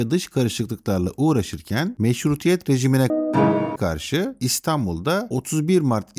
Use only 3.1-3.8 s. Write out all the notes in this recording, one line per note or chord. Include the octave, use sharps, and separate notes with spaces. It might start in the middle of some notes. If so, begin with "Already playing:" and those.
Already playing: B3 D#4
F#2 C#3 E3 G#3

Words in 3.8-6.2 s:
karşı İstanbul'da 31 Mart